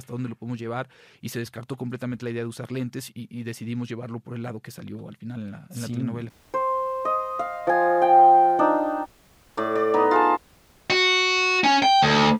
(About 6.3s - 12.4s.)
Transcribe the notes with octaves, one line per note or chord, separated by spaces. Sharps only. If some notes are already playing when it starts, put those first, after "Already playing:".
C5
D#5
F5
F3 G#5
G5
D4 D#4
A2 D5
D5
B3 D#4
F4 G#4 A5
F#4
C#4
G5
D2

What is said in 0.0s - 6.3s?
hasta dónde lo podemos llevar. Y se descartó completamente la idea de usar lentes y, y decidimos llevarlo por el lado que salió al final en la, en la Sí, telenovela.